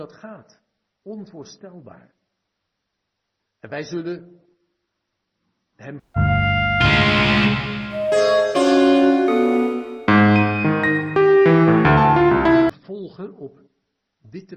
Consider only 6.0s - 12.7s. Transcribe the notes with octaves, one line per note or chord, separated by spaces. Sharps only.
G1 D2 G2 F5
C2 A2 D3 G#3 F4
D#5
A3 G#4 C5
C#4 D4 F4 F#4 C#5
B3 A4 D#6 C#7
G#2
D#7
D#3
A#6
G4
E3
A2
D2
A5
F4
C2
E4